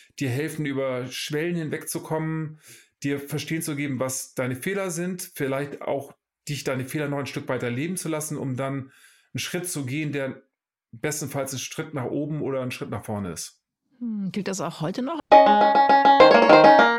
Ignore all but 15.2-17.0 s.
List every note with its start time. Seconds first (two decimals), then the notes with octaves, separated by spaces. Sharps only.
15.32 C#4 D#5
15.46 G#3
15.61 C#4
15.75 C#4
15.89 C#4
16.05 C#4
16.20 D#3 C5
16.31 C#5
16.34 A#3
16.42 C#5
16.49 D#3 C5
16.64 C#4 D#4
16.79 A#3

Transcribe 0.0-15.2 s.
dir helfen, über Schwellen hinwegzukommen, dir verstehen zu geben, was deine Fehler sind, vielleicht auch dich deine Fehler noch ein Stück weiter leben zu lassen, um dann einen Schritt zu gehen, der bestenfalls ein Schritt nach oben oder ein Schritt nach vorne ist. Hm, gilt das auch heute noch?